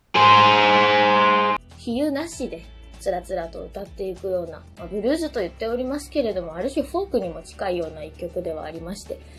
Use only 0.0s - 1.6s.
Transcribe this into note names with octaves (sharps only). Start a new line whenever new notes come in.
G#4 C5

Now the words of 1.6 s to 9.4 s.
比喩なしでつらつらと歌っていくような、まあ、ブルーズと言っておりますけれども、ある種フォークにも近いような一曲ではありまして、